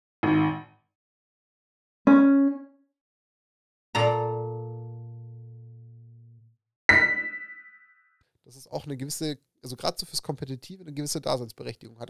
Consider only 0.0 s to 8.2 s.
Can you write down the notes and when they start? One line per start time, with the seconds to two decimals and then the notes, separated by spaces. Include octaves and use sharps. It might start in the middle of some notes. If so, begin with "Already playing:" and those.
0.23 G#1
2.07 C#4
3.95 A#2 A4 A#5
6.89 B6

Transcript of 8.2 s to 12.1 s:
dass es auch eine gewisse, also gerade so fürs Kompetitive, eine gewisse Daseinsberechtigung hat.